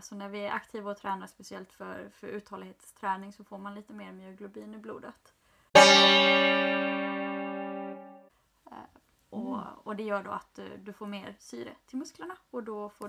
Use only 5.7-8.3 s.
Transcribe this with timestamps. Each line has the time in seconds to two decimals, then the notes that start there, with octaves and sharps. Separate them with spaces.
5.75 G3 C#4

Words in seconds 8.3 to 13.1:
Eh, och, mm. och det gör då att du, du, får mer syre till musklerna och då får